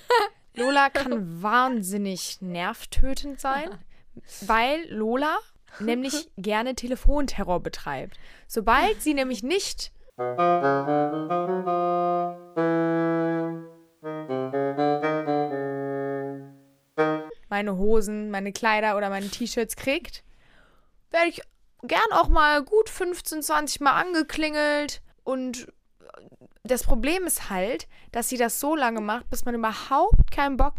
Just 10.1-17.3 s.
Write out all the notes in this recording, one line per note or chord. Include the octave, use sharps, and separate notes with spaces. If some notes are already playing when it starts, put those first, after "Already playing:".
B2
F3
C#3
D3
D#3
F3
F#3
F3
E3
D#3
C3
C#3
D3
D#3
D3
C#3
D#3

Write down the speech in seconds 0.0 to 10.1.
Lola kann wahnsinnig nervtötend sein, weil Lola nämlich gerne Telefonterror betreibt. Sobald sie nämlich nicht